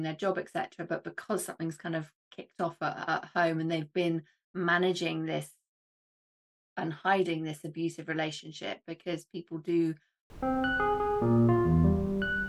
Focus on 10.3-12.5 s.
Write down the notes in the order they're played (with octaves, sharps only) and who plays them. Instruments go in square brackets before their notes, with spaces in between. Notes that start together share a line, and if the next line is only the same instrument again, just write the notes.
[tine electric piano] C4
F#6
G#4
G#4
A#2
F4
E2
G3
F#6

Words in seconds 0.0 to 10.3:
their job etc but because something's kind of kicked off at, at home and they've been managing this and hiding this abusive relationship because people do